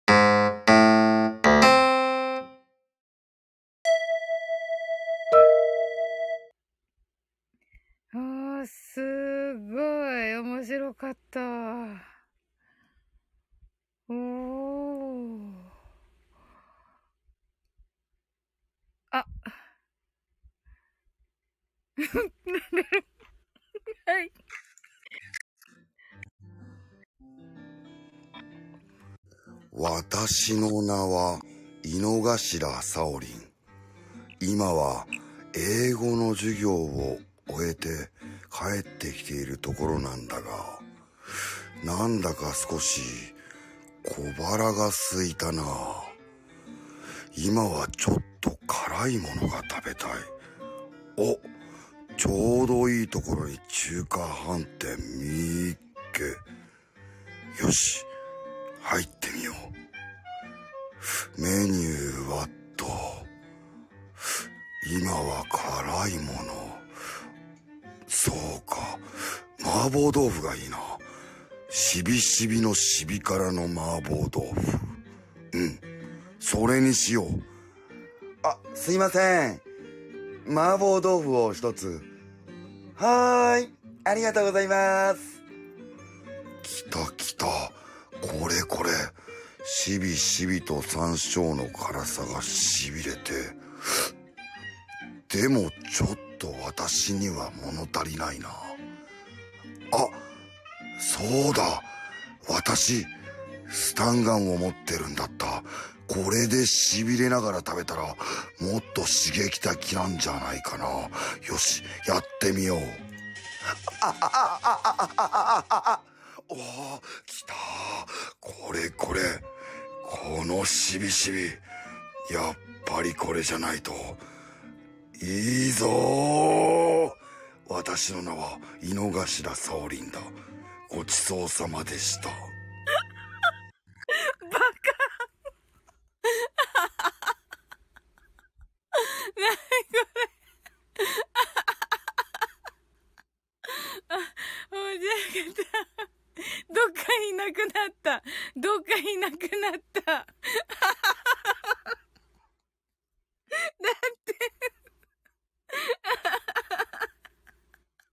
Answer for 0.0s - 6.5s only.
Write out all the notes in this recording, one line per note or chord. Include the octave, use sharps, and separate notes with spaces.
G#2
A2
D2
C4
E5
A#4 D#5 E6